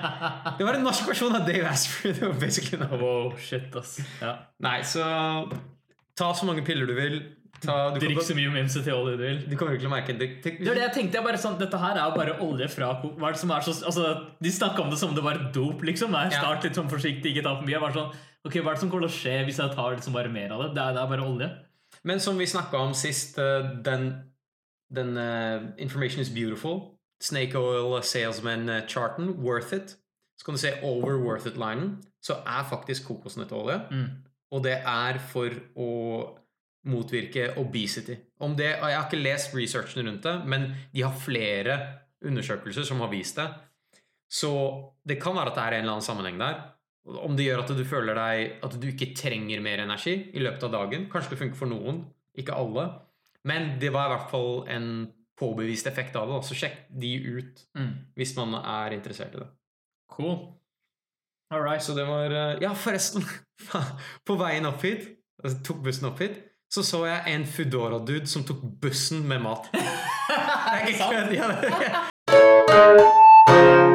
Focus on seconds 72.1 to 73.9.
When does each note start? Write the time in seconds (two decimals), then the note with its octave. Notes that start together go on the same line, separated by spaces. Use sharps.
72.28 E4 A4 C#5
72.68 G#3 D#4
72.98 A5
73.47 C#3 F3 D#4 C5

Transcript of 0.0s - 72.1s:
Det var en norsk versjon av Dave Asprey. Det var basically noe. Wow, shit, ass. Ja. Nei, så ta så mange piller du vil. Ta, du, Drikk så mye MCT-olje du vil. du kommer ikke til å merke det. Det det jeg tenkte. jeg bare sånn, Dette her er jo bare olje fra hva er det som er så, altså, De snakka om det som det var dop, liksom. Jeg Ja. Start litt sånn forsiktig, ikke ta for mye. Jeg bare sånn, ok, Hva er det som kommer til å skje hvis jeg tar liksom bare mer av det? Det er, det er bare olje. Men som vi snakka om sist, eh, den, den uh, Information is beautiful. Snake oil salesman-charten, worth it. Så kan du se over worth it-linen, så er faktisk kokosnøttolje. Mm. Og det er for å motvirke obesity. Om det, Jeg har ikke lest researchen rundt det, men de har flere undersøkelser som har vist det. Så det kan være at det er en eller annen sammenheng der. Om det gjør at du føler deg at du ikke trenger mer energi i løpet av dagen. Kanskje det funker for noen, ikke alle. Men det var i hvert fall en påbevist effekt av det. Så sjekk de ut Mm. hvis man er interessert i det. Cool. All right. Så det var eh, Ja, forresten. På veien opp hit, altså, tok bussen opp hit, så så jeg en Foodora-dude som tok bussen med mat. Det er sant? Jeg,